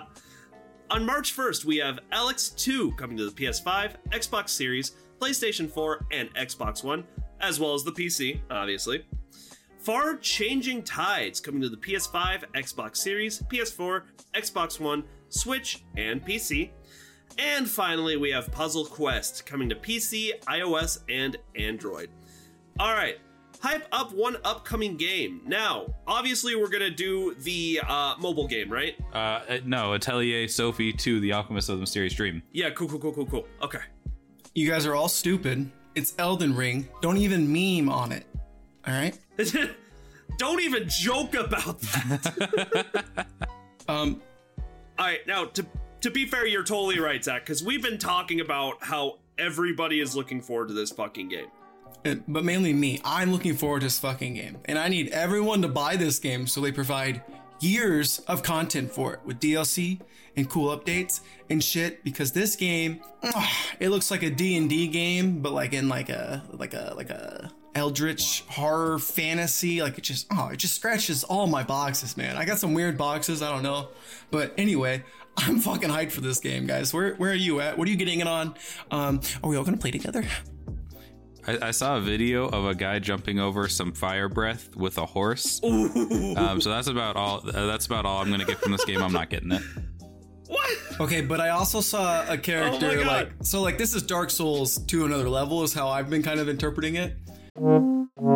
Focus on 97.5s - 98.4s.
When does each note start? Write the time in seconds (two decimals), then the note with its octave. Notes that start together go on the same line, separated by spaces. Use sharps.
97.58 D#3 C4
98.19 C#3 A#3